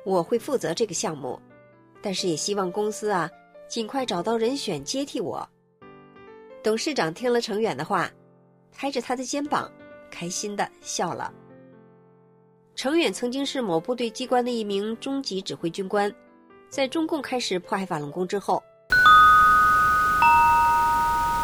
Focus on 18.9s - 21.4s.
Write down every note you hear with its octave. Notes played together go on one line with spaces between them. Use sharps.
F#6
D#6
A#5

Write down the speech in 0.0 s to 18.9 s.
我会负责这个项目。”但是也希望公司啊，尽快找到人选接替我。董事长听了程远的话，拍着他的肩膀，开心地笑了。程远曾经是某部队机关的一名中级指挥军官，在中共开始迫害法轮功之后，